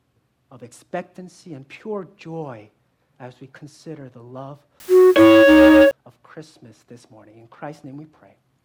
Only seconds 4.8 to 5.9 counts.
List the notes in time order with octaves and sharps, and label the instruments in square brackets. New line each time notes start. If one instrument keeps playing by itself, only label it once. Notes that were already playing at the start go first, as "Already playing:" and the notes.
[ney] F#4
[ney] E4 [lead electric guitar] C#5
[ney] D#4